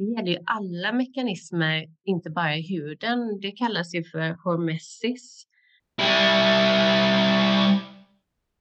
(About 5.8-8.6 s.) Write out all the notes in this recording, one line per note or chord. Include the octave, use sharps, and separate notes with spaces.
G3 E4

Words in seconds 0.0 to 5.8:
gäller ju alla mekanismer, inte bara i huden. Det kallas ju för hormesis.